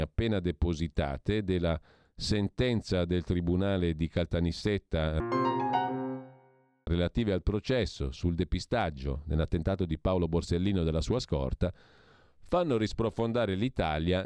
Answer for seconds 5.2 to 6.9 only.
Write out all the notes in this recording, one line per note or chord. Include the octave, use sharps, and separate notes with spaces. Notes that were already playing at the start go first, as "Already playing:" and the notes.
Already playing: A#2
C3 C6
A#5
C3
G#5
C3 F#5 A#5
C3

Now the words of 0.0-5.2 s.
appena depositate della sentenza del Tribunale di Caltanissetta